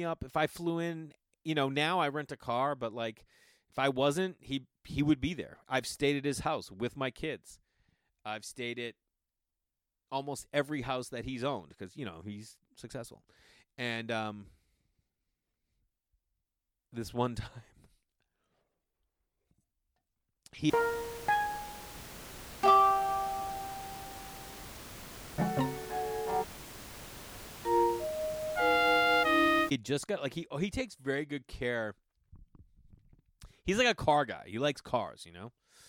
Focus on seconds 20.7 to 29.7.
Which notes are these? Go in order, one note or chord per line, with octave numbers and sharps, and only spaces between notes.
A#4
G#5
G4 E5 D6
D3 F3 G#3 F#4 A4
C#3 C4 A#5
D3 G#5
D3 F#3 G3
F4 A#4 A#5
D#5
D#4 B4 F5 G#5
D4 E4 D#5